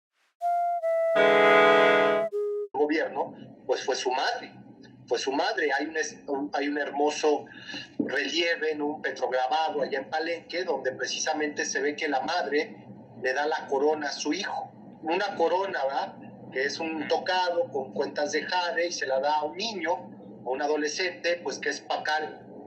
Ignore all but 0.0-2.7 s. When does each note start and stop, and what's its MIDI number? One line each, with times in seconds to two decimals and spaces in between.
0.42 0.81 77
0.82 2.27 76
1.16 2.18 50
1.16 2.18 52
1.16 2.18 56
2.32 2.64 68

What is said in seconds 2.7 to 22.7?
gobierno, pues fue su madre fue su madre. Hay un, hay un hermoso relieve en un petrograbado allá en Palenque, donde precisamente se ve que la madre le da la corona a su hijo. Una corona, ¿verdad? Que es un tocado con cuentas de jade y se la da a un niño o un adolescente, pues que es Pacal,